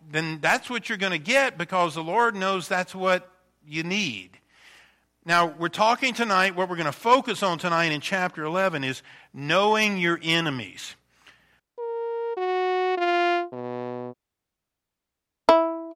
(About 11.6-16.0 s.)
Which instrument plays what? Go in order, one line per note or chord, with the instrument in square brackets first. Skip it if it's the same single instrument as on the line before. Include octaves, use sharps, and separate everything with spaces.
[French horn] A#4
F#4
F4
B2
[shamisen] E4